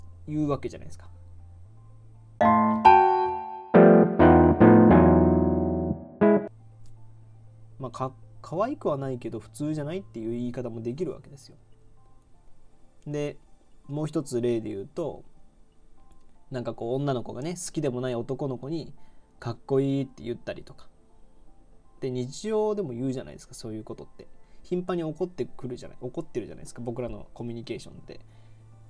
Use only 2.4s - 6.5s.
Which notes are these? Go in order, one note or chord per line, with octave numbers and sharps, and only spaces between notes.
A2 D#5 F5 A5 C6
F#4 G5 A5 B5
F3 G3 A3 B3
E2 D#4 F4 B4 F#5 G5
A2 F3 B3 D#4 F4
E2 F#3 D#4 F4 G#5
G#3 E4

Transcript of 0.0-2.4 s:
言うわけじゃないですか。